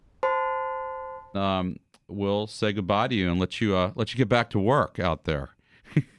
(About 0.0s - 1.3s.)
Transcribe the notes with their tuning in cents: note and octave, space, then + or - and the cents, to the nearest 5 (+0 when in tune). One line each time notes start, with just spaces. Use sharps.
C5 +0 A5 +0 C6 -35